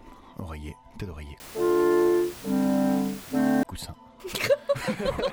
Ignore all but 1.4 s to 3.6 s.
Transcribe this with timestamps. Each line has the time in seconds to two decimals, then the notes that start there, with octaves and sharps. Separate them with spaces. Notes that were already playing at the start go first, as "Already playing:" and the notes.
1.55 D3 A3 D4 F4
2.44 D3 G3 C4
3.31 D3 A3 C4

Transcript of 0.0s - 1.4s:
oreiller, tête d'oreiller,